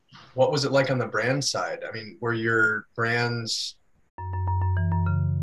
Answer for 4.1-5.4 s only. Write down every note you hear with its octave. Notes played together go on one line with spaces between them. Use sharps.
F#2
F#2
F#2
F#2
E3
F#2
C#3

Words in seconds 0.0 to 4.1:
what was it like on the brand side? I mean, were your brands